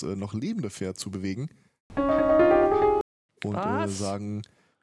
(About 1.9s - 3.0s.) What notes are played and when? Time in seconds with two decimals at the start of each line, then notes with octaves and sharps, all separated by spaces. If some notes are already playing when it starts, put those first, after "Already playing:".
1.97 C#4
2.09 D#4
2.18 C#4
2.29 D#4
2.39 F4
2.51 G4
2.61 G4
2.71 G#4
2.82 G#4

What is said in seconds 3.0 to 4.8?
und äh, sagen,